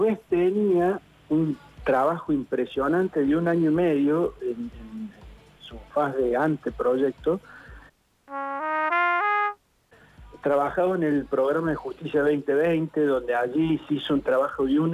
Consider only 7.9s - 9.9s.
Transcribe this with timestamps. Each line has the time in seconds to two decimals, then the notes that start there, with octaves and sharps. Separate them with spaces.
8.30 C#4
8.60 D#4
8.90 F4
9.20 G#4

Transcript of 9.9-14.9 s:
trabajado en el programa de Justicia 2020, donde allí se hizo un trabajo de un